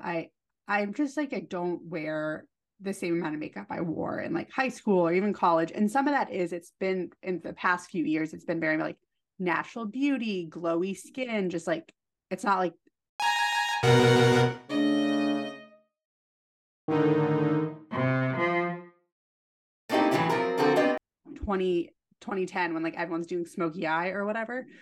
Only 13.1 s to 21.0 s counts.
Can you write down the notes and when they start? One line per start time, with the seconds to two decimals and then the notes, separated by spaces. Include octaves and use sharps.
13.20 G#5 A#5
13.83 B2 A#4 F#5
14.70 C#3 A3 D4 D#5
16.88 A2 D3 D#3 D#4
17.92 C3
18.37 F3
19.89 A3 A#3 C4 D#4 E4 G4
20.11 A2 C3 E3 F#3 E4 G4
20.30 F3 F#3 C4 A#4
20.58 D3 F3 C4 F#4 A4 A#4
20.76 B3 C4 D4 G4 D#5